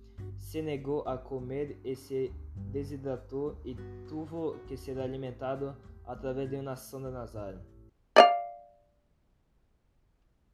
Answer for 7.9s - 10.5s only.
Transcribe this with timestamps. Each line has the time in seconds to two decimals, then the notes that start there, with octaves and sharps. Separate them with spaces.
8.16 D5 D#5 F5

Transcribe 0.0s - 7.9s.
Se negou a comer e se desidratou e tuvo que ser alimentado através de uma sonda nasal.